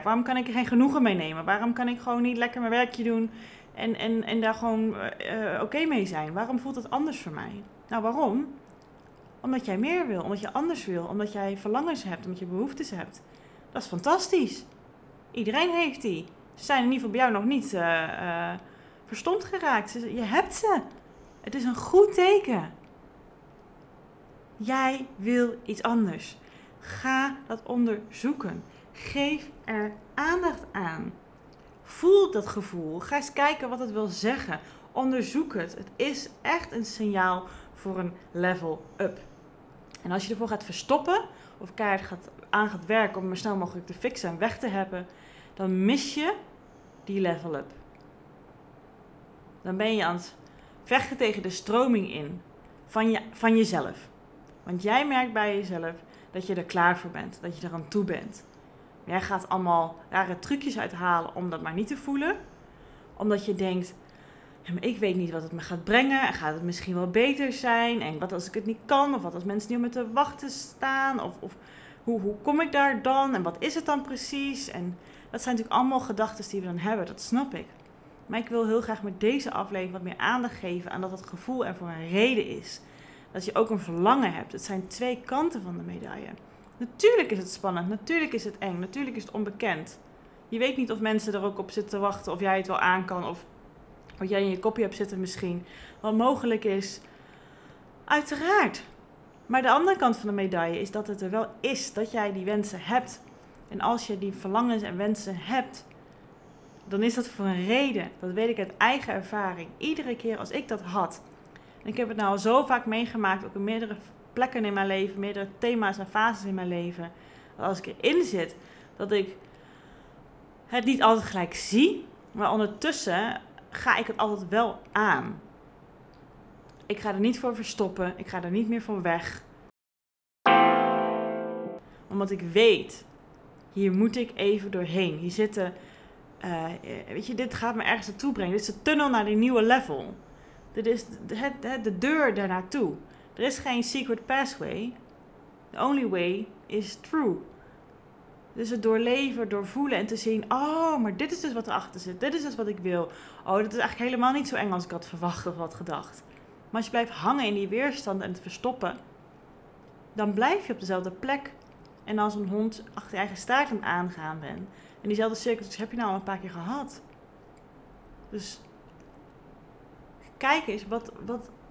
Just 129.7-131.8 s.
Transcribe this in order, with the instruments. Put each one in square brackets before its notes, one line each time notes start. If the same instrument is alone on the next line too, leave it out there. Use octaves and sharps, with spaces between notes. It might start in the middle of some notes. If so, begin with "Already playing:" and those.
[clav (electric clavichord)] E3 A3 B3 C4 F4 G4